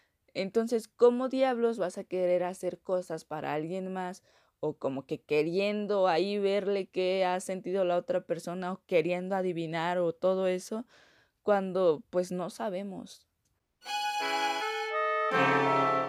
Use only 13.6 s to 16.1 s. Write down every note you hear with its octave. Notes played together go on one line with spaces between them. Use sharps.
G#5 F#6
C#3 E3 E4
A4
D#5
G#2 C#3 F3 A3 C4 G4
E5